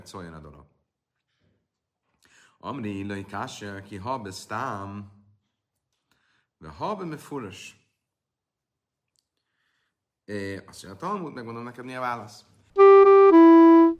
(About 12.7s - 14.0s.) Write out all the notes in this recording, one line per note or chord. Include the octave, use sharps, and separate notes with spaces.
G4
G4
E4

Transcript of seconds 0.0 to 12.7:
hogy szóljon a dolog. Amri lai kásja, ki habe sztám, ve habe me furos. Azt mondja, a Talmud, megmondom neked, mi a válasz.